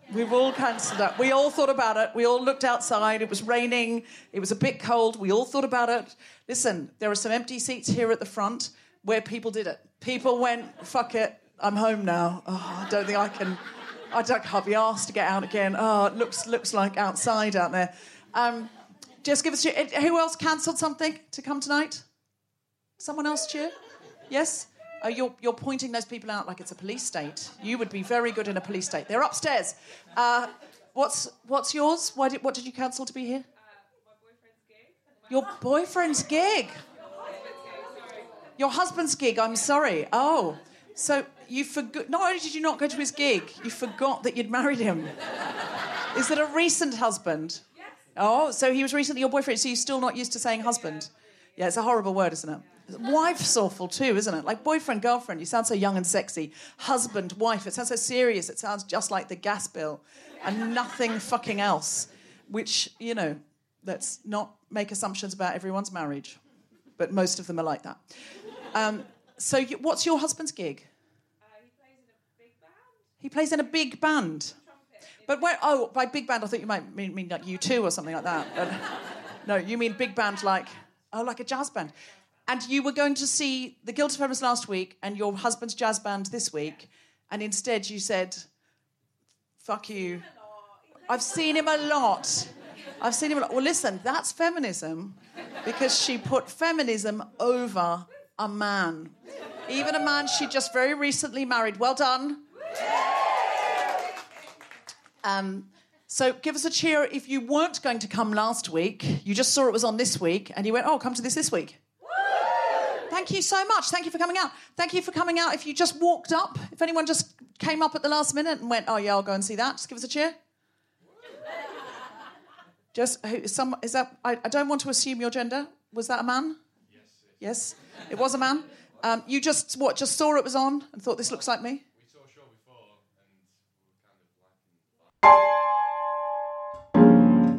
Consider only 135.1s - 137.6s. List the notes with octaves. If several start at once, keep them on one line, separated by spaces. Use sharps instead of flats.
D5 G#5 A5 C6 C7
G2 C#3 F3 G#3 A#3 C#4